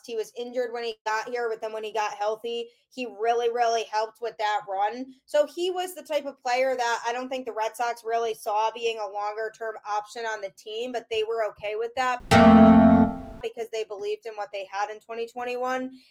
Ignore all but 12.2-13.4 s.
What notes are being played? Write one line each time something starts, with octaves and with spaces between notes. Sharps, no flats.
F2 A3 A#3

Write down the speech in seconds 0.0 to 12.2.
He was injured when he got here, but then when he got healthy, he really, really helped with that run. So he was the type of player that I don't think the Red Sox really saw being a longer term option on the team, but they were okay with that